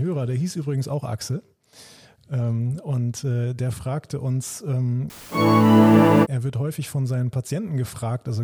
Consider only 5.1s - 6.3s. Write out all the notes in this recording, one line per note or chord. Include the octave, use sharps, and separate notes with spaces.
A2 E3 A3 D4 C#6
B5
D5